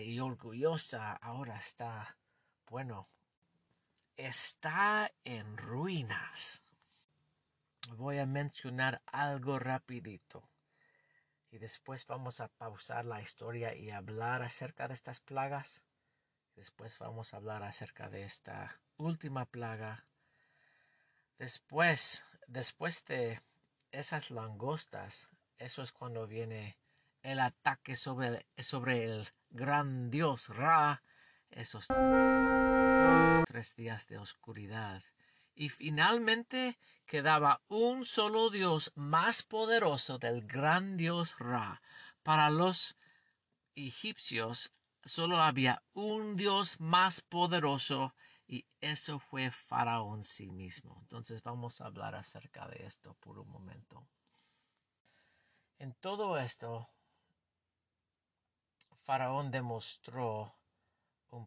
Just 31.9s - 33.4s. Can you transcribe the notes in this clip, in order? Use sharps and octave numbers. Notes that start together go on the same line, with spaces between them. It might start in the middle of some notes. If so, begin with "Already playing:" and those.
Already playing: C4
A#4
C4
A#4
E3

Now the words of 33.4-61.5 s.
tres días de oscuridad y finalmente quedaba un solo Dios más poderoso del gran Dios Ra. Para los egipcios solo había un Dios más poderoso y eso fue Faraón sí mismo. Entonces vamos a hablar acerca de esto por un momento. En todo esto, Faraón demostró un